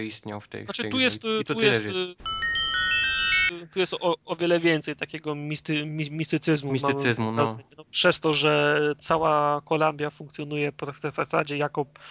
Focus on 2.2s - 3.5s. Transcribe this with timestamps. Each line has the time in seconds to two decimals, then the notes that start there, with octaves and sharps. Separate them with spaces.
2.26 E6
2.42 A#6
2.55 G7
2.74 F#6
2.91 E7
3.04 G6
3.19 F#7
3.32 C#7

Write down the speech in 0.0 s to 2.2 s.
istniał w tej Znaczy tej tu jest, tu jest, jest,